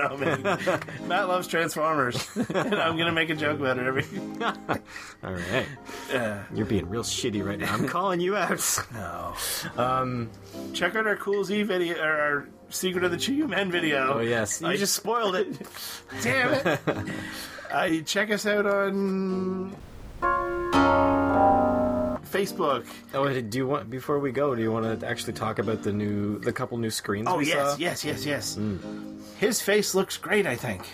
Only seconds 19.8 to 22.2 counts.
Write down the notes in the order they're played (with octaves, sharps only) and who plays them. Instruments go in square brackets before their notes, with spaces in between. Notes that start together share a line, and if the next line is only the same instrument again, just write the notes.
[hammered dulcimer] F4 C#5
[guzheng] F#2 C#4 D#4 [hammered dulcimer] A4 D#5 F5
[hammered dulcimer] B2 G3